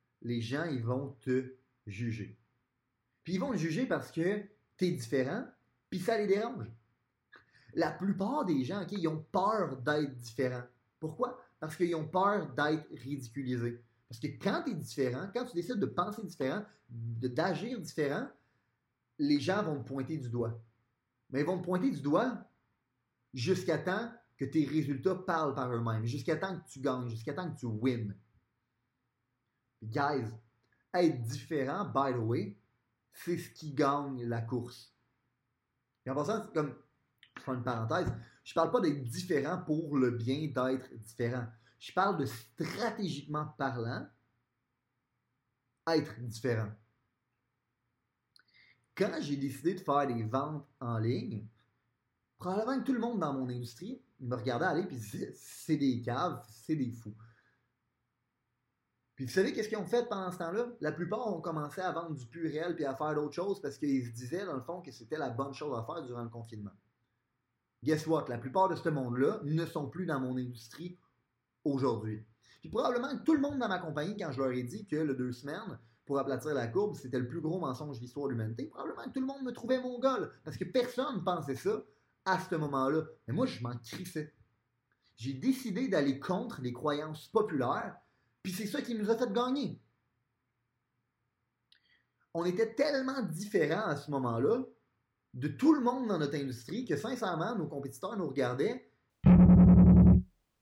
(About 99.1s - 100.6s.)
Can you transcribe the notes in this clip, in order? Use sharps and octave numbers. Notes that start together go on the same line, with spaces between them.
D#1 C#2 F3 F#3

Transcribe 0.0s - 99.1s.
les gens, ils vont te juger. Puis ils vont te juger parce que tu es différent, puis ça les dérange. La plupart des gens, OK, ils ont peur d'être différents. Pourquoi? Parce qu'ils ont peur d'être ridiculisés. Parce que quand tu es différent, quand tu décides de penser différent, d'agir différent, les gens vont te pointer du doigt. Mais ils vont te pointer du doigt jusqu'à temps que tes résultats parlent par eux-mêmes, jusqu'à temps que tu gagnes, jusqu'à temps que tu wins. Guys, être différent, by the way, c'est ce qui gagne la course. Et en passant, comme je fais une parenthèse, je parle pas d'être différent pour le bien d'être différent. Je parle de stratégiquement parlant, être différent. Quand j'ai décidé de faire des ventes en ligne, probablement que tout le monde dans mon industrie me regardait aller disait c'est des caves, c'est des fous. Puis vous savez qu'est-ce qu'ils ont fait pendant ce temps-là? La plupart ont commencé à vendre du pur puis à faire d'autres choses parce qu'ils se disaient dans le fond que c'était la bonne chose à faire durant le confinement. Guess what? La plupart de ce monde-là ne sont plus dans mon industrie aujourd'hui. Puis probablement que tout le monde dans ma compagnie, quand je leur ai dit que le deux semaines, pour aplatir la courbe, c'était le plus gros mensonge de l'histoire de l'humanité, probablement que tout le monde me trouvait mon gars, parce que personne ne pensait ça à ce moment-là. Mais moi, je m'en crissais. J'ai décidé d'aller contre les croyances populaires, puis c'est ça qui nous a fait gagner. On était tellement différents à ce moment-là de tout le monde dans notre industrie que sincèrement, nos compétiteurs nous regardaient